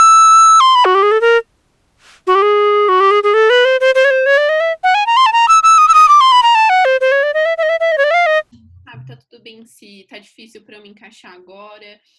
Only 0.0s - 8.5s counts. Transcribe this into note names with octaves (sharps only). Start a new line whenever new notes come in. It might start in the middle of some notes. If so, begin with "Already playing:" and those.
Already playing: E6
C6
B5
F#4
G4
G#4
A4
A#4
F#4
G4
G#4
F#4
G4
G#4
G#4
A4
B4
C5
C5
C5
C#5
C5
C#5
D5
D#5
E5
F#5
G#5
A#5
C6
A5
A#5
E6
E6
D#6
E6
D#6
D6
C6
B5
A#5
A5
F#5
C5
C5
C#5
D5
D#5
E5
E5
D#5
E5
E5
D#5
C#5
D5
E5
F5
D#5